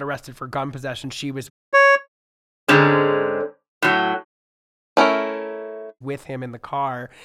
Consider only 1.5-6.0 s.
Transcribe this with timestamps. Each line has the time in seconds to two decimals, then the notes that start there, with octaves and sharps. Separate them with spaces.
1.74 C#5
2.68 G#2 D3 G#3 C4 C#4
3.82 A2 F#3
4.97 A3 C#4 E4 A#4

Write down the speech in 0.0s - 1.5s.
arrested for gun possession. She was